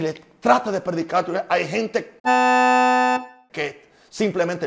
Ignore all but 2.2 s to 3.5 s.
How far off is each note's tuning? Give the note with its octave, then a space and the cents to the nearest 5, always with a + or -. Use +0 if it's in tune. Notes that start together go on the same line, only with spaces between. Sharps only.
B3 +30 A5 +0